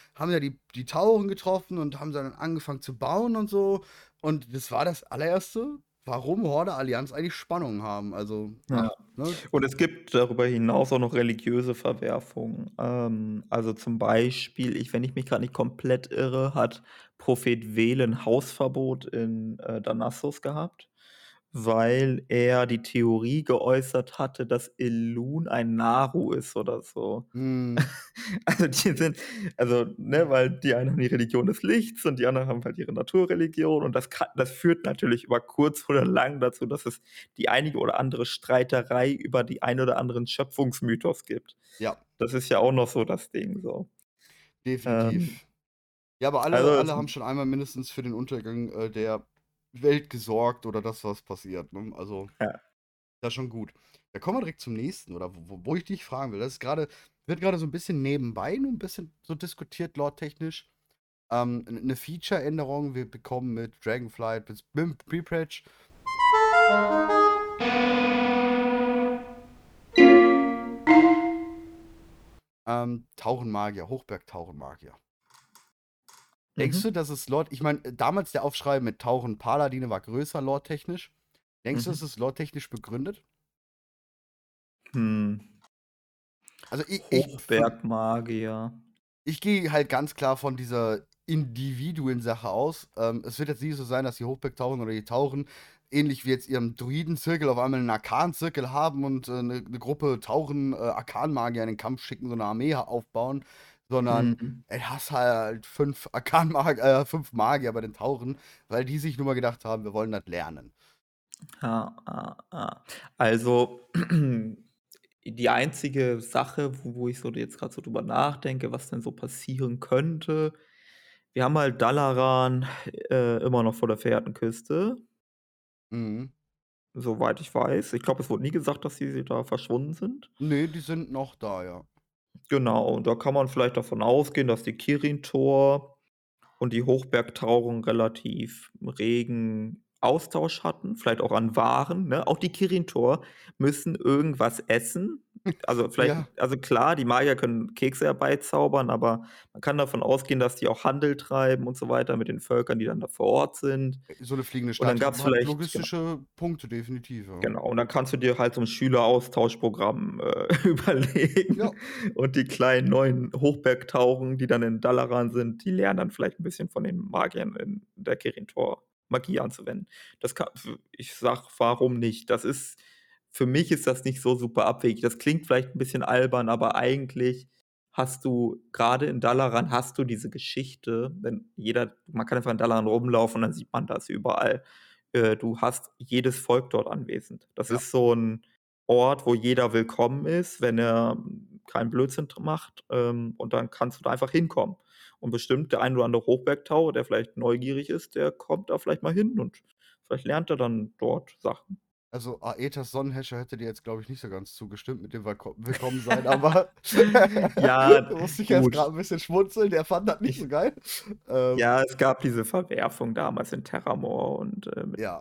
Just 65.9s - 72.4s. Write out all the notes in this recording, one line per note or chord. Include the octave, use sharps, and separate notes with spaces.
C6
B5
A4
F5
G#3
D#4
G#4
A#3 B3
A#3 C#4 F4 B6
D#4 E4 F5